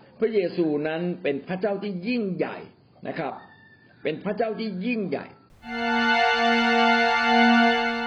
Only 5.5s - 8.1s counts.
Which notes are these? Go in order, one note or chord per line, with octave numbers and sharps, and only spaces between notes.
A#3 F5 F#5 A5 F#6 C7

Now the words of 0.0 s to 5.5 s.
พระเยซูนั้นเป็นพระเจ้าที่ยิ่งใหญ่นะครับเป็นพระเจ้าที่ยิ่งใหญ่